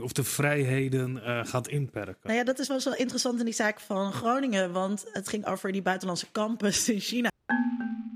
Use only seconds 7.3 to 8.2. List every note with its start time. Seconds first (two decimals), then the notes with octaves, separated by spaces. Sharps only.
7.50 A#3 B3
7.80 A3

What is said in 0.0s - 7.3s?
of de vrijheden uh, gaat inperken? Nou ja, dat is wel zo interessant in die zaak van Groningen. Want het ging over die buitenlandse campus in China.